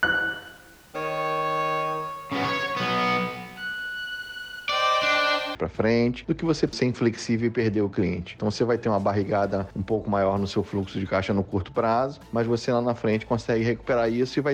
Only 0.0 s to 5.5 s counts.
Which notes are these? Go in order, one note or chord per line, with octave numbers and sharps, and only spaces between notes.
F#6
D#3 C#5
C#3 B3
C#5
B1 B3
F#6
C5 D5 D#5 G5
D4